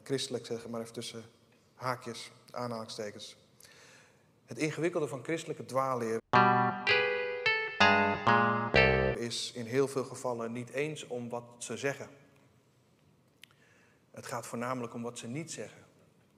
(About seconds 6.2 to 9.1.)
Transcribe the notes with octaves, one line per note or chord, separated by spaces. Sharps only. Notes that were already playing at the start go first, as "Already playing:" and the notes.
B2 G3
G4 G#4 B4
A4
G2 G#3 G#4 A5 A#5
A#2 G#3
C2 G4 A4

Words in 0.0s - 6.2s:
christelijk zeg maar even tussen haakjes, aanhalingstekens. Het ingewikkelde van christelijke dwaalleer